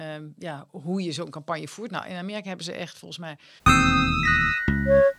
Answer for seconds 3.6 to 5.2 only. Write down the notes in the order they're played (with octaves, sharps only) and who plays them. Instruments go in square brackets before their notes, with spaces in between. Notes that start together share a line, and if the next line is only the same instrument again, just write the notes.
[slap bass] E1 D#2 [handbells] C4 G6 C7 [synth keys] D#6 E6
[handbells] F#6 A#6 B6
[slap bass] C#2
[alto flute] C#5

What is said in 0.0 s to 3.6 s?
ja, hoe je zo'n campagne voert. Nou, in Amerika hebben ze echt volgens mij